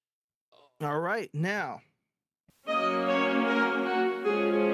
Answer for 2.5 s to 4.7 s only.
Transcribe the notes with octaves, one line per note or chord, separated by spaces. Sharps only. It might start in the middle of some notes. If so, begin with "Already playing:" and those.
F#3 A#3 C#4 D#5
C#5
A#4
F#4
F3 G#3 C#4 G#4